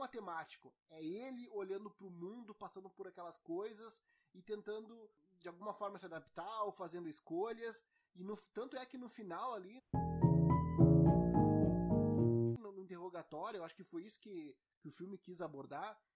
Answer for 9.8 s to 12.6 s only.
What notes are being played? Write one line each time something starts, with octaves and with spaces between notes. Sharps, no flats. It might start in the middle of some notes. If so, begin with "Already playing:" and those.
E1 G#5
E2 C#3 E3 A#5
E1 B5
E2 C#3 E3
A#1 G#5
G#2 D#3 A#3 G#5
A#1
G#2 D#3 A#3
A#2